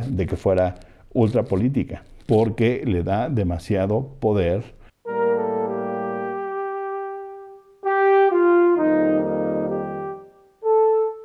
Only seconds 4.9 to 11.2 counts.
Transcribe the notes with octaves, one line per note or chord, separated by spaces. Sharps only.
A2 G3 A#3 A#4
A4
G4
G4
F4
F2 D#3 G3 A#3 D#4
D#4
G4
A4